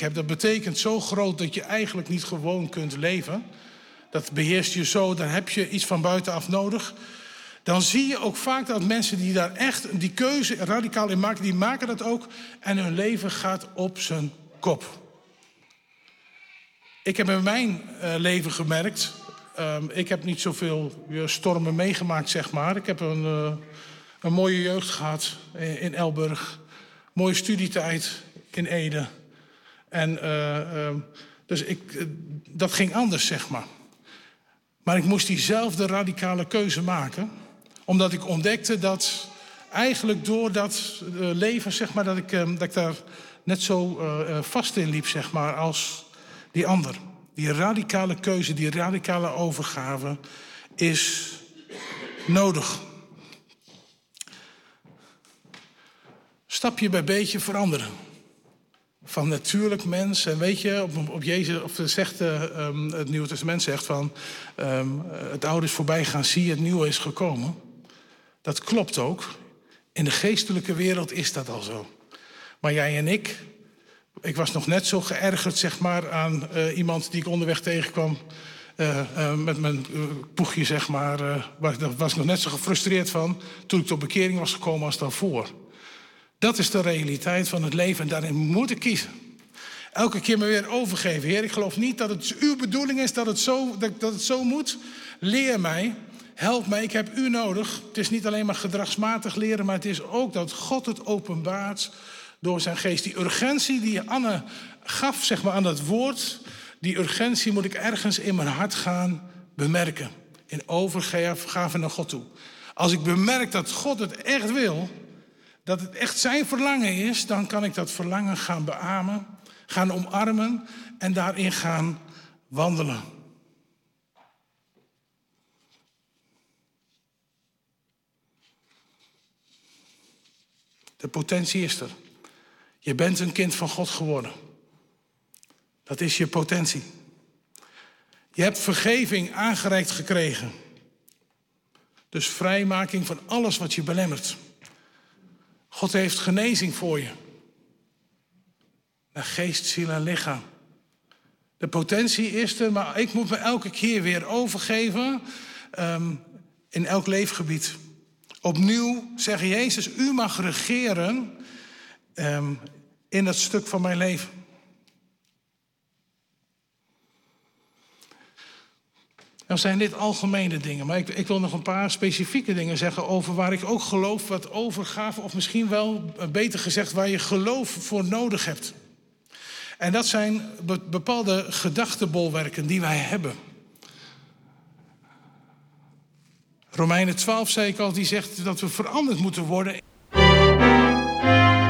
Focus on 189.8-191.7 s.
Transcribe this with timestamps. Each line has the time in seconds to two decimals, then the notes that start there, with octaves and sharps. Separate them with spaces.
190.16 D2 F#3 G4 D5 B5
190.59 B3 C4 E4 G4 A#4
190.87 G#5
191.22 G#2 C4 F4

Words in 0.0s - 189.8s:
hebt. Dat betekent zo groot dat je eigenlijk niet gewoon kunt leven dat beheerst je zo, dan heb je iets van buitenaf nodig. Dan zie je ook vaak dat mensen die daar echt die keuze radicaal in maken, die maken dat ook. En hun leven gaat op zijn kop. Ik heb in mijn uh, leven gemerkt, um, ik heb niet zoveel uh, stormen meegemaakt, zeg maar. Ik heb een, een mooie jeugd gehad in Elburg. Mooie studietijd in Ede. En uh, uh, dus ik, dat ging anders, zeg maar. Maar ik moest diezelfde radicale keuze maken, omdat ik ontdekte dat eigenlijk door dat leven, zeg maar, dat ik, dat ik daar net zo vast in liep, zeg maar, als die ander. Die radicale keuze, die radicale overgave is nodig. Stapje bij beetje veranderen. Van natuurlijk mens. En weet je, op, op Jezus, of zegt um, het Nieuwe Testament zegt van um, het oude is voorbij gaan, zie het nieuwe is gekomen. Dat klopt ook. In de geestelijke wereld is dat al zo. Maar jij en ik, ik was nog net zo geërgerd zeg maar, aan uh, iemand die ik onderweg tegenkwam. Uh, met mijn poegje, zeg maar. Daar was ik nog net zo gefrustreerd van toen ik tot bekering was gekomen als daarvoor. Dat is de realiteit van het leven en daarin moet ik kiezen. Elke keer me weer overgeven. Heer, ik geloof niet dat het uw bedoeling is dat het zo, dat het zo moet. Leer mij, help mij, ik heb u nodig. Het is niet alleen maar gedragsmatig leren, maar het is ook dat God het openbaart door zijn geest. Die urgentie die Anne gaf zeg maar, aan dat woord, die urgentie moet ik ergens in mijn hart gaan bemerken. In overgave naar God toe. Als ik bemerk dat God het echt wil, dat het echt zijn verlangen is, dan kan ik dat verlangen gaan beamen, gaan omarmen en daarin gaan wandelen. De potentie is er. Je bent een kind van God geworden. Dat is je potentie. Je hebt vergeving aangereikt gekregen. Dus vrijmaking van alles wat je belemmert. God heeft genezing voor je. Naar geest, ziel en lichaam. De potentie is er, maar ik moet me elke keer weer overgeven um, in elk leefgebied. Opnieuw zeggen Jezus, u mag regeren um, in dat stuk van mijn leven. Nou zijn dit algemene dingen, maar ik, ik, wil nog een paar specifieke dingen zeggen over waar ik ook geloof wat overgave, of misschien wel eh, beter gezegd waar je geloof voor nodig hebt. En dat zijn bepaalde gedachtenbolwerken die wij hebben. Romeinen 12 zei ik al, die zegt dat we veranderd moeten worden